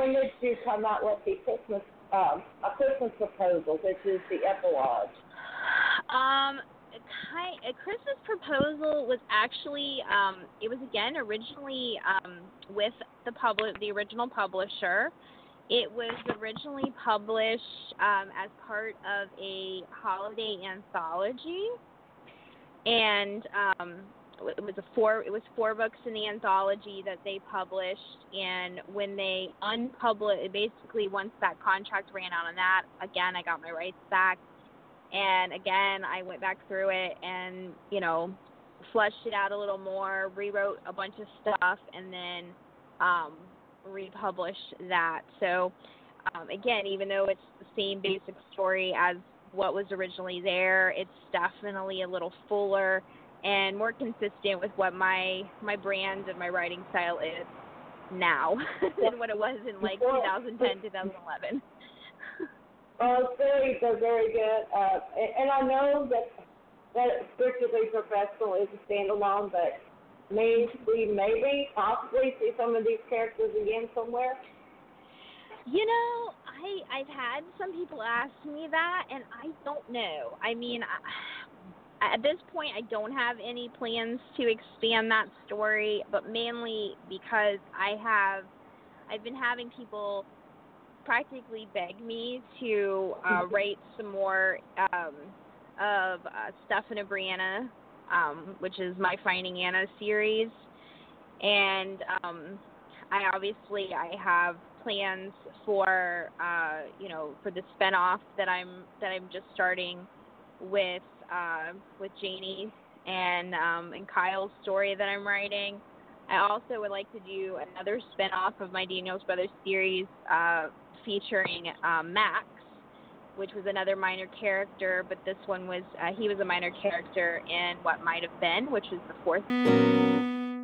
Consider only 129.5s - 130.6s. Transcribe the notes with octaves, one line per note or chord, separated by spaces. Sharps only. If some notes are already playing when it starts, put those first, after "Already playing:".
Already playing: B3
A#2 F#3 C#4 F#4 A#4